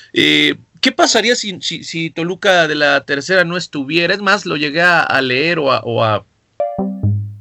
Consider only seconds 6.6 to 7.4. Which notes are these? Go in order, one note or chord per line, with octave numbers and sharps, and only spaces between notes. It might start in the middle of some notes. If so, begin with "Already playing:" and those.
Already playing: D5 F5
G3 C4
G#2